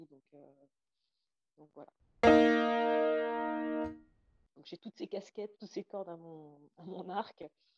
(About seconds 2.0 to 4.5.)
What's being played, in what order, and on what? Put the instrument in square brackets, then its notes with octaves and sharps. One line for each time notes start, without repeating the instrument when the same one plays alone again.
[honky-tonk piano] A#3 D#4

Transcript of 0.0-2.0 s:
Donc, donc voilà.